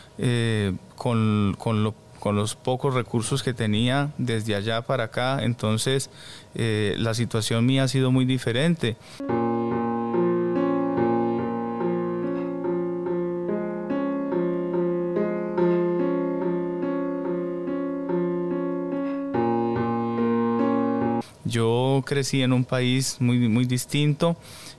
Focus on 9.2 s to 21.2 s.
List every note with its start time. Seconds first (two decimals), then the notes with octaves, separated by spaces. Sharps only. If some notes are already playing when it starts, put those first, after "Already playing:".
Already playing: C#4
9.29 A#2
9.71 A#2
10.14 F3
10.56 C#4
10.97 A#2
11.39 A#2
11.80 F3
12.23 C#4
12.64 F3
13.06 F3
13.48 G#3
13.90 C#4
14.32 F3
14.73 F3
15.16 G#3
15.58 F3
15.99 C#4
16.41 F3
16.82 C#4
17.25 F3
17.67 C#4
18.09 F3
18.51 C#4
18.92 C#4
19.34 A#2
19.76 A#2
20.18 A#3
20.59 C#4
21.01 A#2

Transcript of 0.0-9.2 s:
eh, con, los pocos recursos que tenía desde allá para acá. Entonces eh, la situación mía ha sido muy diferente.